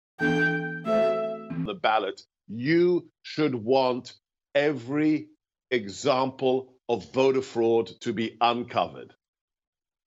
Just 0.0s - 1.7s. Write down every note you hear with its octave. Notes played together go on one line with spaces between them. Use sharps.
E3 B3 D4 A4 G5
A3 C4 F#4 A4 C5 E5
E3 C4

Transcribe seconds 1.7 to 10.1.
the ballot. You should want every example of voter fraud to be uncovered.